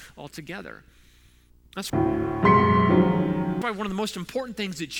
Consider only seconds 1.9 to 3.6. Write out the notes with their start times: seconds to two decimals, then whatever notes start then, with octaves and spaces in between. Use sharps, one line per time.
1.93 D2 A2
2.43 F#2 B2 G#3 C6 B6 C#7
2.89 D#3 F3 F#3 C#4